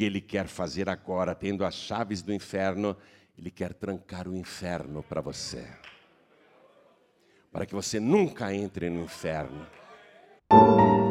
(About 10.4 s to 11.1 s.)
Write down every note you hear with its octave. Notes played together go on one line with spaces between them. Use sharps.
A2 G3 A#3 A5
A#5